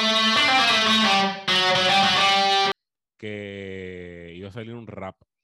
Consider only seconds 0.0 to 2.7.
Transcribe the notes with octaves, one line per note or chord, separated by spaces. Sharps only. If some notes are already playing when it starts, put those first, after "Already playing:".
Already playing: A3
D4
C4
A#3
A3
A3
G3
F#3
F#3
G3
F#3
G3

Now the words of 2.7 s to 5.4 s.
que iba a salir un rap,